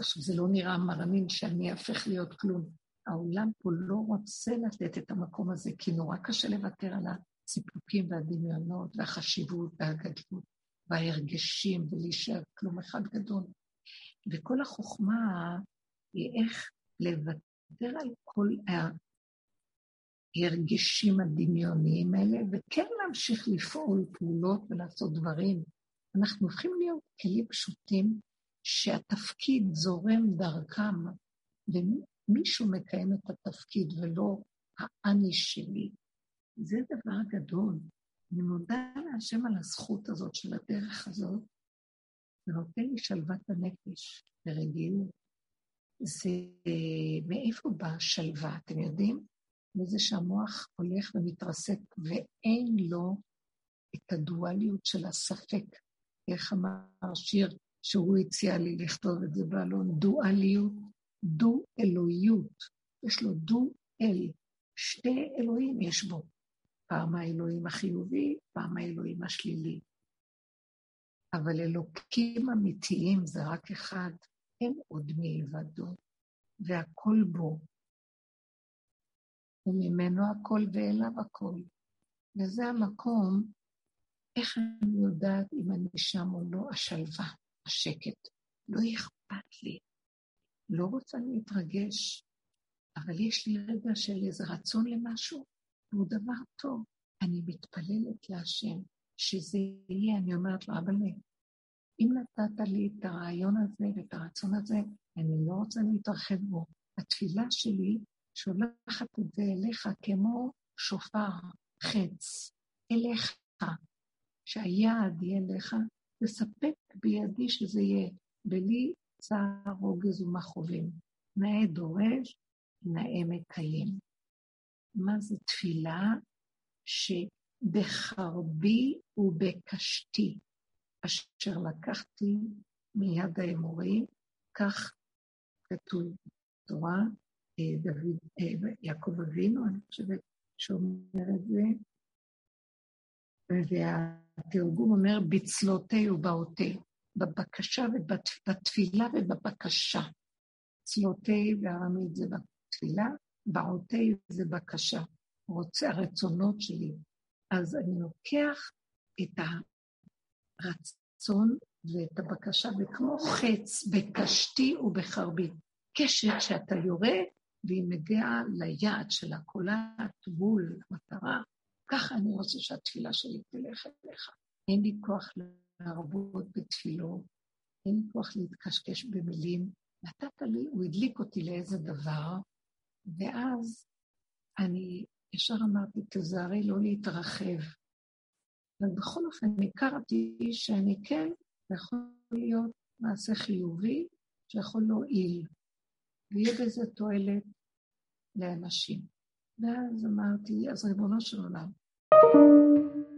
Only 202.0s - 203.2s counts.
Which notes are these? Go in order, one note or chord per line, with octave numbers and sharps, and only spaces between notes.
D#5
A#4
D4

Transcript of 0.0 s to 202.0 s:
עכשיו, זה לא נראה מרנין שאני אהפך להיות כלום. העולם פה לא רוצה לתת את המקום הזה, כי נורא קשה לוותר על הסיפוקים והדמיונות והחשיבות והגדלות וההרגשים ולהישאר כלום אחד גדול. וכל החוכמה היא איך לוותר על כל ההרגשים הדמיוניים האלה, וכן להמשיך לפעול פעולות ולעשות דברים. אנחנו הופכים להיות כלים פשוטים שהתפקיד זורם דרכם, ומישהו מקיים את התפקיד ולא האני שלי. זה דבר גדול. אני מודה להשם על הזכות הזאת של הדרך הזאת, זה נותן לי שלוות הנפש ורגילות. זה מאיפה באה שלווה, אתם יודעים? מזה שהמוח הולך ומתרסק ואין לו את הדואליות של הספק. איך אמר שיר שהוא הציע לי לכתוב את זה באלון, דואליות, דו-אלוהיות. יש לו דו-אל, שתי אלוהים יש בו. פעם האלוהים החיובי, פעם האלוהים השלילי. אבל אלוקים אמיתיים זה רק אחד, אין עוד מלבדו, והכל בו. וממנו הכל ואליו הכל. וזה המקום, איך אני יודעת אם אני שם או לא, השלווה. השקט. לא אכפת לי. לא רוצה להתרגש, אבל יש לי רגע של איזה רצון למשהו, והוא דבר טוב. אני מתפללת להשם שזה יהיה, אני אומרת לו, אבל אם נתת לי את הרעיון הזה ואת הרצון הזה, אני לא רוצה להתרחב בו. התפילה שלי שולחת את זה אליך כמו שופר, חץ, אליך, שהיעד יהיה לך, לספק בידי שזה יהיה, בלי צער, רוגז ומכאובים. נאה דורש, נאה מקיים. מה זה תפילה? שבחרבי ובקשתי, אשר לקחתי מיד האמורי, כך כתוב בתורה, אה, דוד, אה, יעקב אבינו, אני חושבת שאומר את זה, וה... התרגום אומר בצלותי ובאותי, בבקשה ובתפילה ובבקשה. צלותי בארמית זה בתפילה, בעותי זה בקשה. רוצה הרצונות שלי. אז אני לוקח את הרצון ואת הבקשה, וכמו חץ בקשתי ובחרבי. קשת שאתה יורה והיא מגיעה ליעד שלה, קולעת בול, מטרה, ככה אני רוצה שהתפילה שלי תלך אליך. אין לי כוח להרבות בתפילות, אין לי כוח להתקשקש במילים. נתת לי, הוא הדליק אותי לאיזה דבר, ואז אני ישר אמרתי, תזהרי לא להתרחב. אבל בכל אופן, הכרתי שאני כן, יכול להיות מעשה חיובי שיכול להועיל, ויהיה בזה תועלת לאנשים. ואז אמרתי, אז ריבונו של עולם,